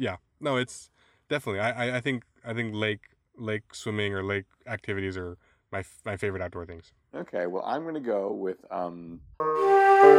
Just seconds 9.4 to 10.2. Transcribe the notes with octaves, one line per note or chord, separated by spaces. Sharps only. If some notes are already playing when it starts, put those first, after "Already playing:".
Already playing: D#3
G4
D3